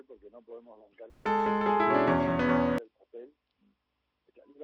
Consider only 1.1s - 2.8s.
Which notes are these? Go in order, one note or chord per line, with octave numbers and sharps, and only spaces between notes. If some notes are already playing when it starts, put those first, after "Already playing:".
G#3 A4
G#3
A4
G#3 G#4
E4
B2 C#4
D4
E2 C#4
E2
B3
E2 C#4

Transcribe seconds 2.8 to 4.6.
el papel, salir